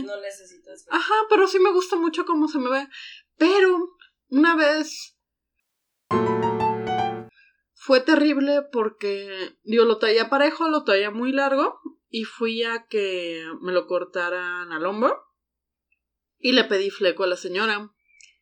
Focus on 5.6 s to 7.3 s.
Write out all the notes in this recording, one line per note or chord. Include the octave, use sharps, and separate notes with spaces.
A#2 F#3 A3 C6
B5
A#5
A5
F#5
G5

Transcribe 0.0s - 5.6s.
no necesitas. Ajá, pero sí me gusta mucho cómo se me ve. Pero una vez